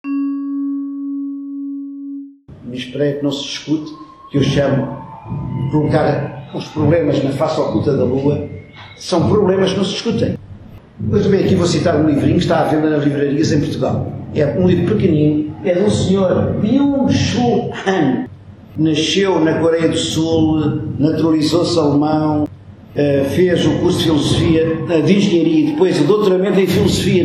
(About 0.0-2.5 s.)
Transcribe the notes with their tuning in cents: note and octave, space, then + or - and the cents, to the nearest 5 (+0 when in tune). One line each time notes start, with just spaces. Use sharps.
C#4 +10